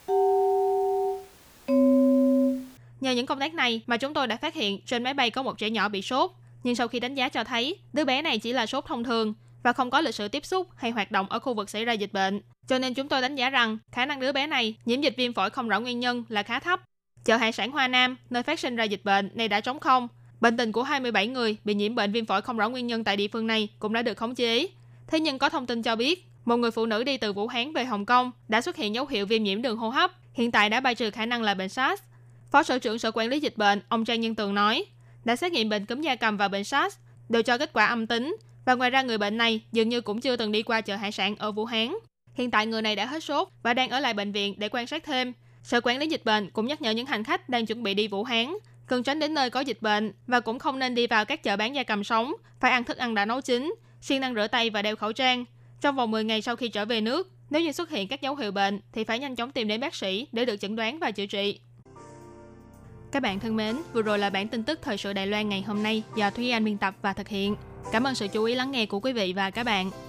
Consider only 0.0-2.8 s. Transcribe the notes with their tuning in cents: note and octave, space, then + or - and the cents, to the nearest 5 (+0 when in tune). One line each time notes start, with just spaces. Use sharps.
G4 +0 F#5 +10 A#5 -40
C4 -30 C#5 +0